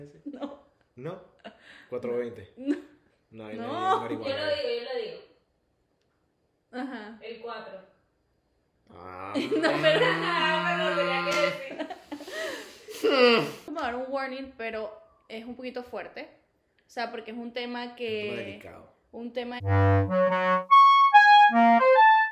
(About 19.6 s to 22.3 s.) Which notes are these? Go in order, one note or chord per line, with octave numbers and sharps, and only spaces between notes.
G2
F#3
F#3
C#6
G#5
A#3
C5
A5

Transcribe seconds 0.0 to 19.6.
a decir? No. ¿No? 420. No. No, hay No. no. Yo lo digo, yo lo digo. Ajá. El 4. Ah, No, pero. bueno, tenía que decir. Vamos a dar un warning, pero es un poquito fuerte. O sea, porque es un tema que. Un tema delicado. un tema